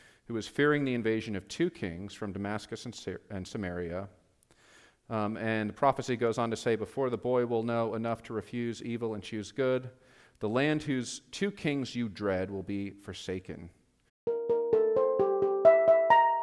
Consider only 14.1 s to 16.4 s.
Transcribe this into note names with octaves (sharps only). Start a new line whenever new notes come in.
A#4
A#4
A4
C5
G4
G4
E5
E5
A#5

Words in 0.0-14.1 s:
who was fearing the invasion of two kings from Damascus and, and Samaria. Um, and the prophecy goes on to say, Before the boy will know enough to refuse evil and choose good, the land whose two kings you dread will be forsaken.